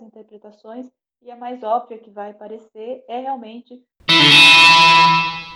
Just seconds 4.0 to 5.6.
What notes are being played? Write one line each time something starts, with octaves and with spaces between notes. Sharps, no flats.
E3
D3
E3